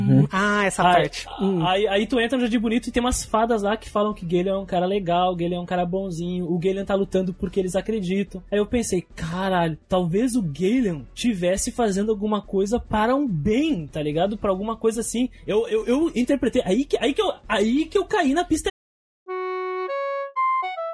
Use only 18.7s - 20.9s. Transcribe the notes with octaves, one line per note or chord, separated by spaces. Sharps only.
F#4
C#5
C6
F#5
E5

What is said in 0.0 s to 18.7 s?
Ah, essa Aí, parte. Hum. aí, aí tu entra no jardim bonito e tem umas fadas lá que falam que Galeon é um cara legal, Galeon é um cara bonzinho, o Galeon tá lutando porque eles acreditam. Aí eu pensei, caralho, talvez o Galeon tivesse fazendo alguma coisa para um bem, tá ligado? Pra alguma coisa assim. Eu, eu, eu interpretei, aí que, aí, que eu, aí que eu caí na pista